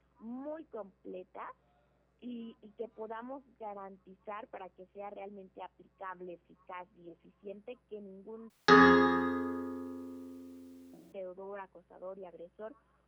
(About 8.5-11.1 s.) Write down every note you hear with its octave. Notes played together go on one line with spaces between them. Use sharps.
F2 G#4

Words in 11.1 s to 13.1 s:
deudor, acosador y agresor